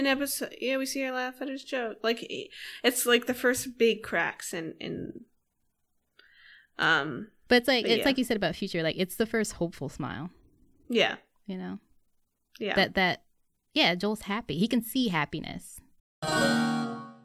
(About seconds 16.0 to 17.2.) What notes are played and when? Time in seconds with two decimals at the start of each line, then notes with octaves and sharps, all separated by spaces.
16.23 D#3
16.27 D#4
16.32 F#4
16.36 A#3
16.41 C#4